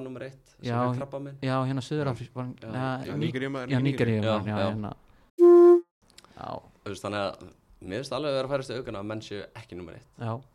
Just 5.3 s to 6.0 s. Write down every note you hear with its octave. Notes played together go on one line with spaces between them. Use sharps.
F4